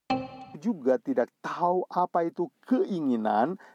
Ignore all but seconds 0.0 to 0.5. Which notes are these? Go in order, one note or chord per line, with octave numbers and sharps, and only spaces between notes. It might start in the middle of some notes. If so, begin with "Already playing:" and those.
C4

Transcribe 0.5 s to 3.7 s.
juga tidak tahu apa itu keinginan